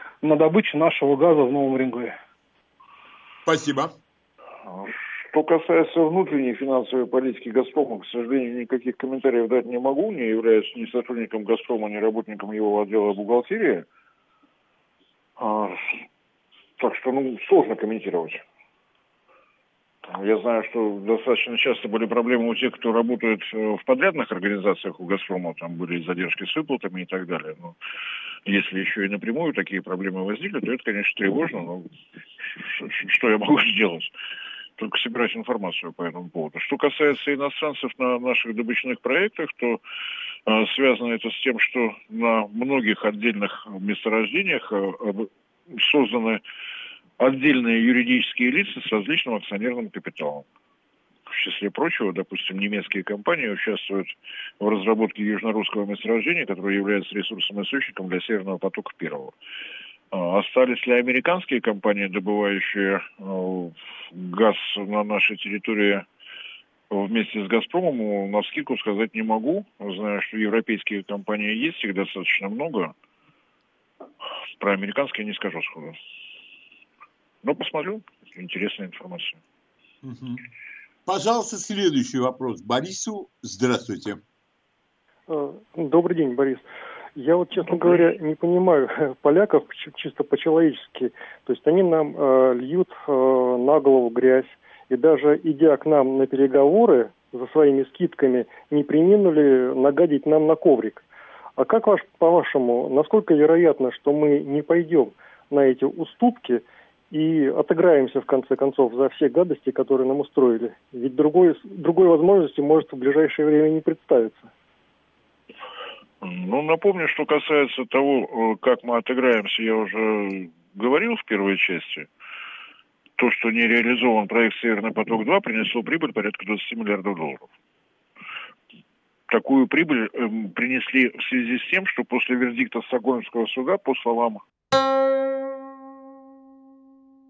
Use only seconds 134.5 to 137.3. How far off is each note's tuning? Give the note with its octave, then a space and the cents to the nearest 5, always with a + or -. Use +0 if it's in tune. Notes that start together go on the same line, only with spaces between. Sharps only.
C4 +45